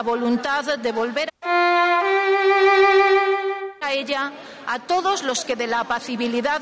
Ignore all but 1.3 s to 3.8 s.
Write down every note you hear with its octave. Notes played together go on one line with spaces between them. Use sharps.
F4
G4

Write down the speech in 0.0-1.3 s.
voluntad de volver